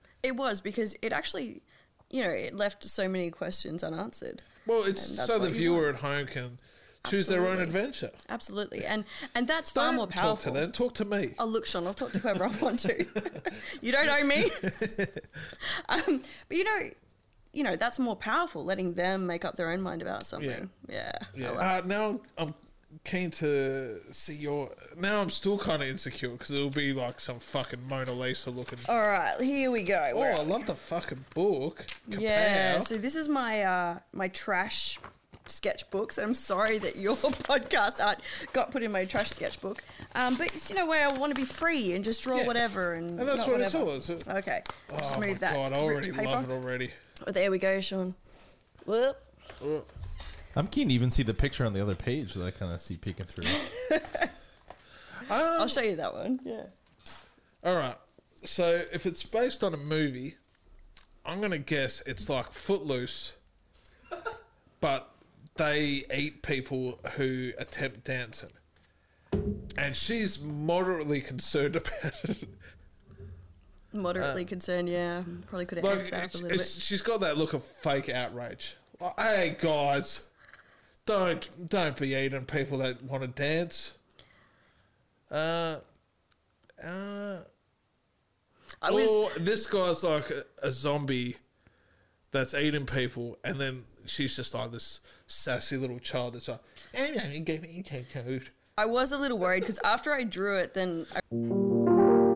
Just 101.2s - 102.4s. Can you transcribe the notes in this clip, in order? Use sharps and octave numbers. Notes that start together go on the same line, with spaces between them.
A#2
G3
A#2
G3 F4
G4
A#2 A#4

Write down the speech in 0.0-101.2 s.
It was because it actually, you know, it left so many questions unanswered. Well, it's so the viewer want. at home can choose their own adventure. Absolutely, and and that's far Don't more talk to them. Talk to me. Oh, look, Sean, I'll talk to whoever I want to. you don't owe me. um, but you know, you know that's more powerful. Letting them make up their own mind about something. Yeah. I Yeah. like- Uh, now I'm keen to see your. Now I'm still kind of insecure because it'll be like some fucking Mona Lisa looking. All right, here we go. Oh, I love the fucking book. yeah. So this is my uh, my trash sketchbooks. I'm sorry that your podcast art got put in my trash sketchbook. Um, but you know where I want to be free and just draw Yeah. whatever and, And that's not what it's whatever. all. It's a- Okay, I'll just oh move my that. god, I already love it already. Oh, there we go, Sean. Whoop. I'm keen to even see the picture on the other page that I kind of see peeking through. I'll show you that one. Yeah. All right. So if it's based on a movie, I'm gonna guess it's like Footloose, but they eat people who attempt dancing, and she's moderately concerned about it. Moderately concerned, yeah. Probably could have Uh, Like amped that up a little bit. she's got that look of fake outrage. Like, hey guys, don't don't be eating people that want to dance. Uh, uh, I or this guy's like a, a zombie that's eating people, and then she's just like this sassy little child that's like, "I'm going code." I was a little worried because after I drew it, then I